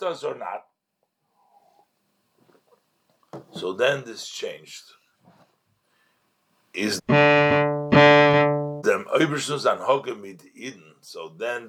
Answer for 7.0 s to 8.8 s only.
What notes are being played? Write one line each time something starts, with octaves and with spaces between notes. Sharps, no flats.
D3
D3